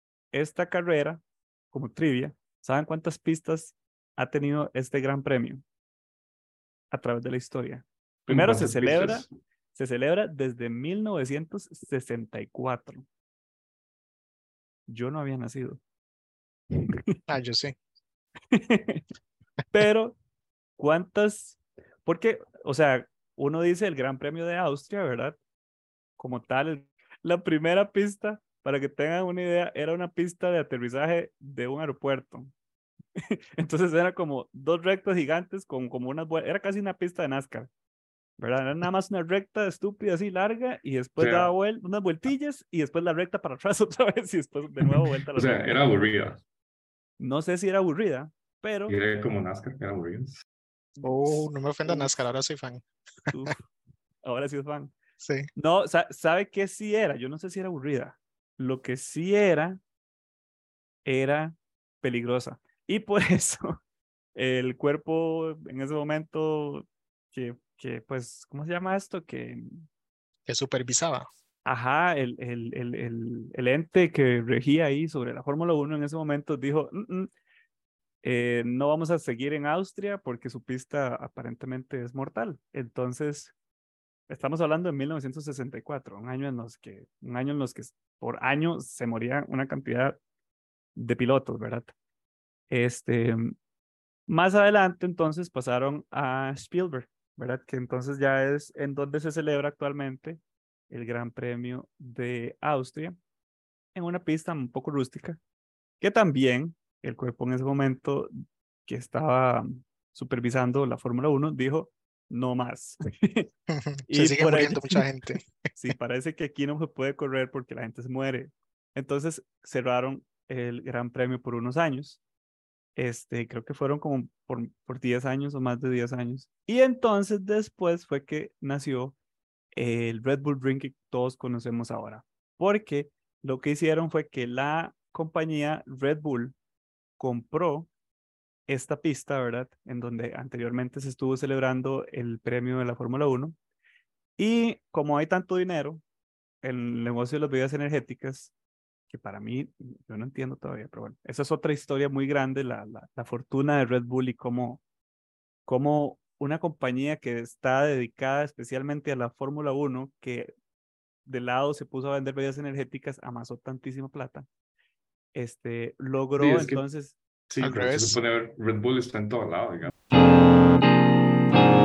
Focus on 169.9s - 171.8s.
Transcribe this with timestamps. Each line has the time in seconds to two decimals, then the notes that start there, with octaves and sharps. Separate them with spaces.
170.12 F2 C3 F3 A#3 D4 G#4
170.82 C3 F3 A#3 D4 G#4
171.52 G#2 C3 F3 A#3 D4 G#4